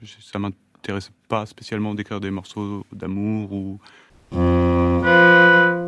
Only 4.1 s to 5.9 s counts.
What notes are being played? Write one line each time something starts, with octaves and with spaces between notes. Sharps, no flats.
F2
F3 B4